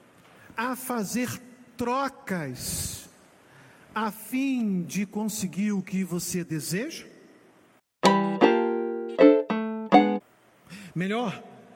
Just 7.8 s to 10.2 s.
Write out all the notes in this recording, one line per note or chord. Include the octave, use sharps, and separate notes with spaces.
E3 G3 F#4 G4 B5
A#3 F4 G4 A#4 A5
D4 A4 C5 E5
A3
G#3 B3 D4 F#5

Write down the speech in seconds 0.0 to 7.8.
a fazer trocas a fim de conseguir o que você deseja?